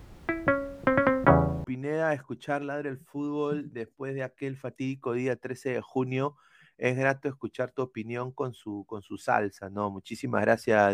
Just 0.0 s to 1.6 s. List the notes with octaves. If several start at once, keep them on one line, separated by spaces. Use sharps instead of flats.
E4
C#4
C4
C#4
C4
E2 C#3 E3 G3 C#4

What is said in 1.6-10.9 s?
Pineda a escuchar Ladre el Fútbol después de aquel fatídico día 13 de junio. Es grato escuchar tu opinión con su, con su salsa, ¿no? Muchísimas gracias,